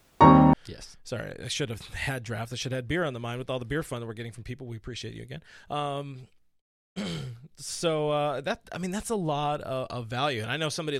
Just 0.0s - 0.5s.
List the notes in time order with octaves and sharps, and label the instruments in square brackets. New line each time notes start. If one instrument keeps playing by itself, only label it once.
[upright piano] D#2 D#3 G3 C4 A#5 C#6